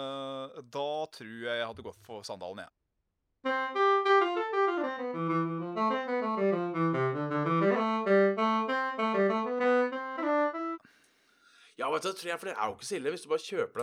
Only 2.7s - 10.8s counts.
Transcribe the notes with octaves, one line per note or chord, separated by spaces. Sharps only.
C4
G4
G4
F4
A4
G4
F4
D4
C4
B3
E3
E3
E3
F3
A3
C4
B3
A3
G3
F3
E3
C3
D3
D3
E3
G3
B3
A3
G3
A3
C4
A3
G3
A3
B3
B3
C4
E4
D4
E4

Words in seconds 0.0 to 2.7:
Da tror jeg jeg hadde gått for sandalen, jeg.